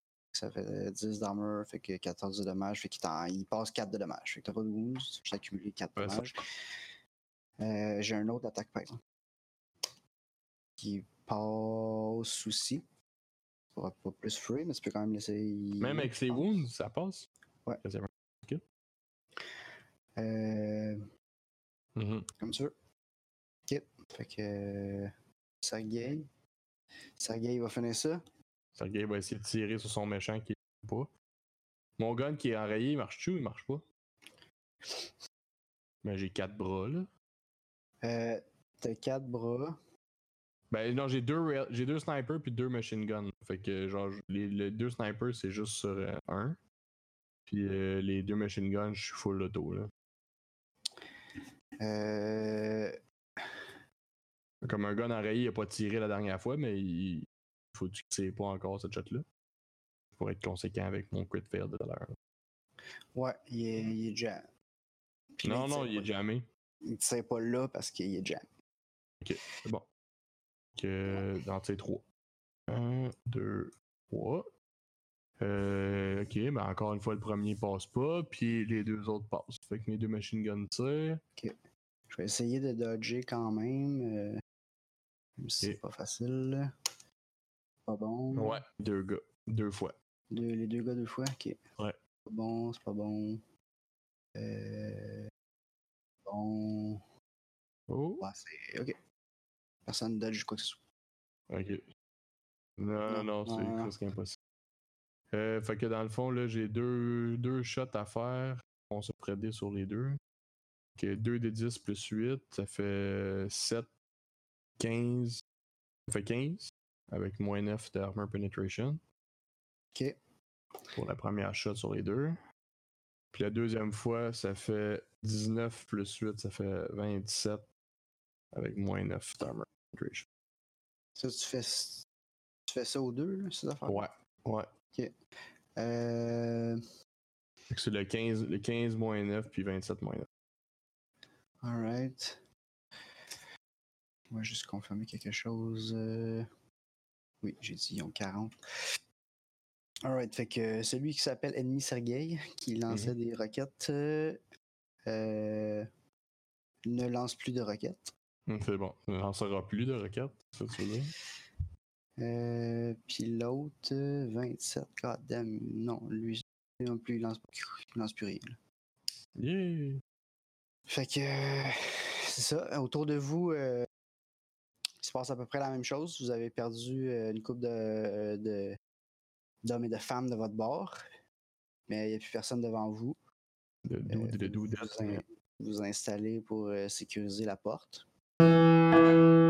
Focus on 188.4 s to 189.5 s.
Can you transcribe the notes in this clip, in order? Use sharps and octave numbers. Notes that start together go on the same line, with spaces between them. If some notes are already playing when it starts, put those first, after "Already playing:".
Already playing: E3
E3